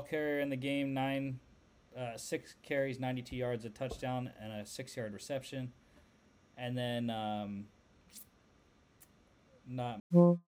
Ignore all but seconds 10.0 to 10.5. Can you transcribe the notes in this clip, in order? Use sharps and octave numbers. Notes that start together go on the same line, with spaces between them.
F3